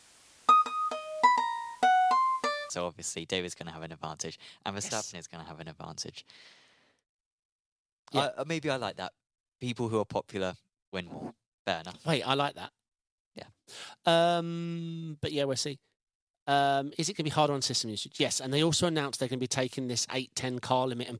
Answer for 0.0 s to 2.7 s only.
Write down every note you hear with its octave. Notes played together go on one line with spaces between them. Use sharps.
D#6
D#6
D#5
B5
A#5
F#5
C6
D5